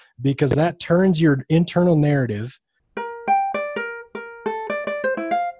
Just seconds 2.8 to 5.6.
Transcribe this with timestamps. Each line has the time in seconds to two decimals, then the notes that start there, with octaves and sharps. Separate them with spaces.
2.97 A#4
3.28 G5
3.54 D5
3.76 A#4
4.15 A#4
4.46 A4
4.70 D5
4.87 D5
5.04 C5
5.17 E4
5.31 F5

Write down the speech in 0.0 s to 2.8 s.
because that turns your internal narrative